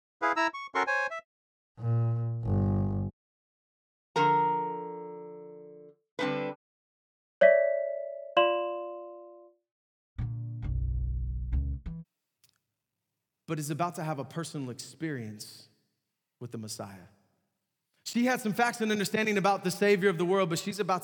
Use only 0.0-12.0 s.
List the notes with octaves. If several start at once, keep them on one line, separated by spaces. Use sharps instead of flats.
E4 G#4 B4 F5
E4 A#5 E6
C#6
C#4 F#4 A4 A#4 C6 C#6
C5 C#5 G#5
E5
A#2
G1
D3 F3 A#4 A#5
D3 G3 C4 D4 D#4 B4
C#5 D5 E5 B6
F4 D5 F5 C6 E7 F#7
A#2 D3
F#1 B1
C#2 A#2
E3